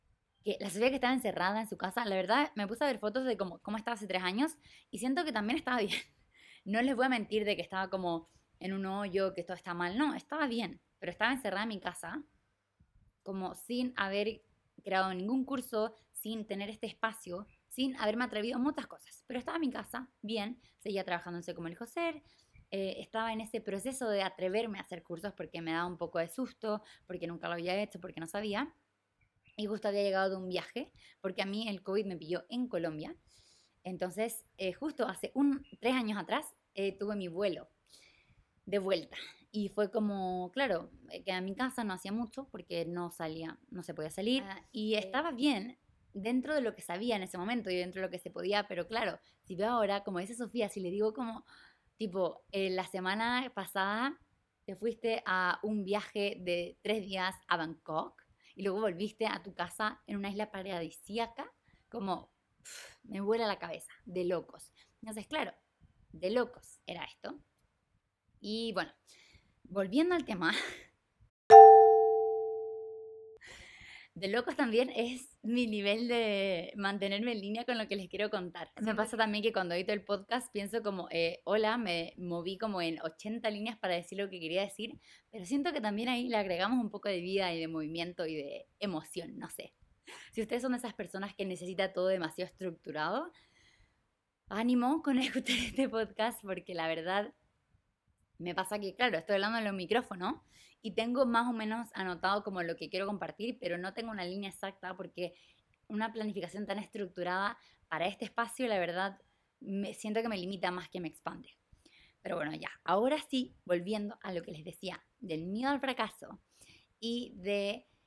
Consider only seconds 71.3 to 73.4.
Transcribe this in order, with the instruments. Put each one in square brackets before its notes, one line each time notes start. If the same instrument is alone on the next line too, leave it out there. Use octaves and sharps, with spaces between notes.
[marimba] A4 F5 G5